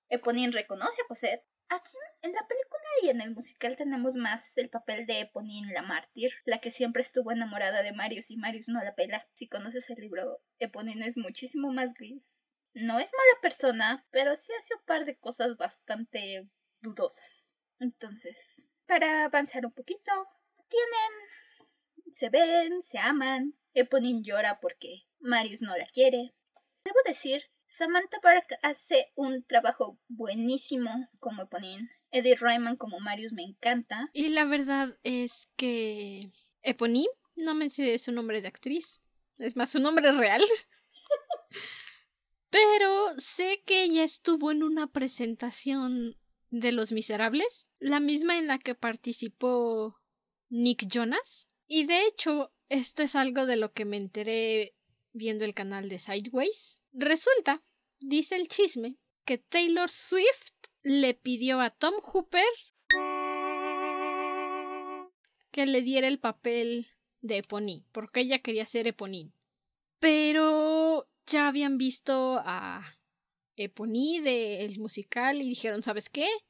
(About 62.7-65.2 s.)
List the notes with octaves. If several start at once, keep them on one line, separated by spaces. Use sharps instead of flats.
D4 F#4 C#6 A#6